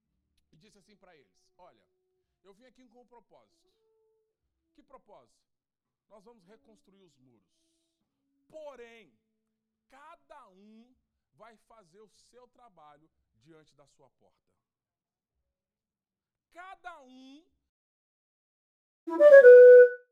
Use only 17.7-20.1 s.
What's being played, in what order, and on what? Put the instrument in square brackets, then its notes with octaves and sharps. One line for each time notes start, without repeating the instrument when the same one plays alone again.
[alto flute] E4
D5
C#5
B4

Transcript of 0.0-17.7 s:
e disse assim para eles: Olha, eu vim aqui com um propósito. Que propósito? Nós vamos reconstruir os muros. Porém, cada um vai fazer o seu trabalho diante da sua porta. Cada um